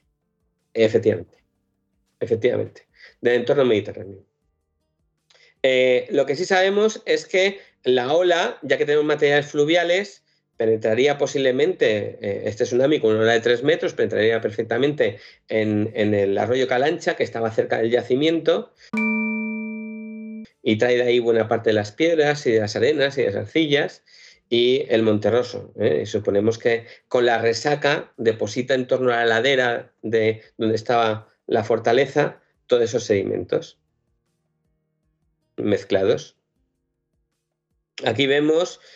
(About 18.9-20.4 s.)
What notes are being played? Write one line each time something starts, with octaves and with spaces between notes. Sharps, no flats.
A3 D7